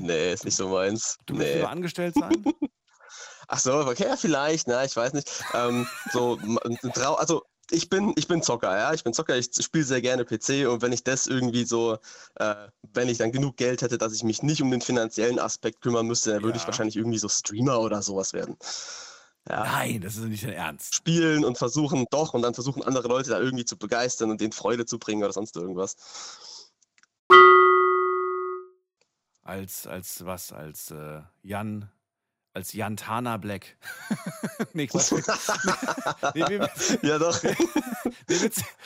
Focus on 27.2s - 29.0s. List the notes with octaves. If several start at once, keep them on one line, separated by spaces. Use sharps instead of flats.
F#4 C#6 D#6 F6 B6 G7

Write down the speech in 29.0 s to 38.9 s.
Als, als was? Als äh, Jan, als Jan Tana Black. nee, Quatsch. nee, nee, ja, doch. nee, Witz,